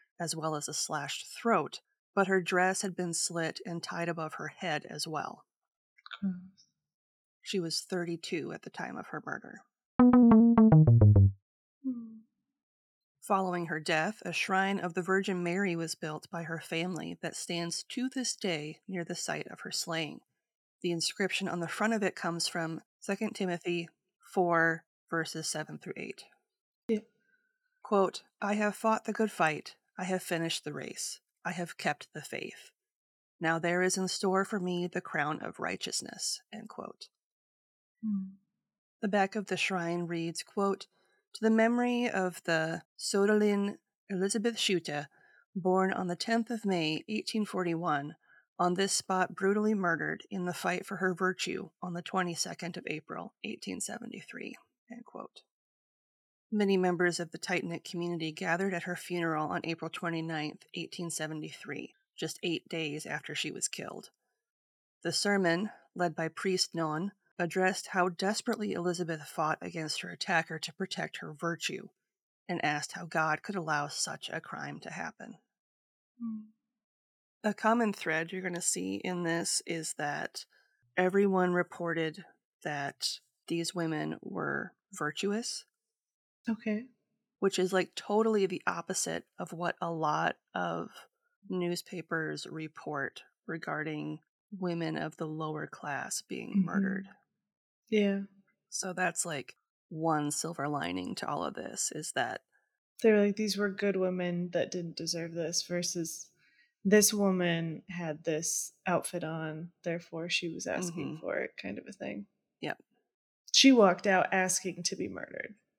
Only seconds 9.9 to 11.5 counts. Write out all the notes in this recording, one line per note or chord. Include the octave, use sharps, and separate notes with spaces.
B3
B3
A#3
A3
A#3
A3
D#3
A#2
G#2
G2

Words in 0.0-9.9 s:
as well as a slashed throat, but her dress had been slit and tied above her head as well. She was 32 at the time of her murder.